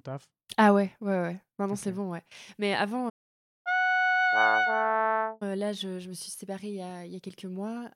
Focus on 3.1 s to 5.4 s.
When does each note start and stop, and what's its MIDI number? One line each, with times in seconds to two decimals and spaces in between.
3.67 4.98 78
4.34 4.55 45
4.68 5.29 57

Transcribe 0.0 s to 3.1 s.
taf? Ah ouais, ouais, ouais. Maintenant, c'est bon, ouais. Mais avant,